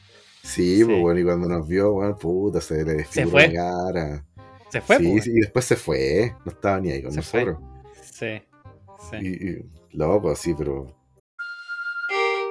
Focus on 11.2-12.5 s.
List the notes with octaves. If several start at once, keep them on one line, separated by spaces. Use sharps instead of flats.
F6
G4 A#4 C7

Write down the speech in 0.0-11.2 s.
Sí, Sí. pues bueno, y cuando nos vio, weón, puta, se le desfiguró fue? la cara. Se fue, sí, pues, sí, y después se fue, no estaba ni ahí con Se fue. nosotros. Sí. Sí. Y, y- loco, sí, pero